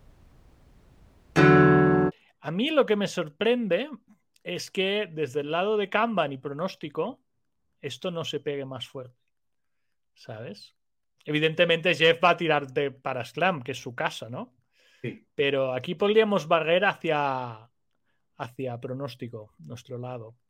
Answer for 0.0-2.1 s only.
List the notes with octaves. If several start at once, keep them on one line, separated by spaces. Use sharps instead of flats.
E2 D3 F#3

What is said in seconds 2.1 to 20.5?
A mí lo que me sorprende es que desde el lado de Kanban y pronóstico, esto no se pegue más fuerte. ¿Sabes? Evidentemente Jeff va a tirarte para Scrum, que es su casa, ¿no? Sí. Pero aquí podríamos barrer hacia, hacia pronóstico, nuestro lado.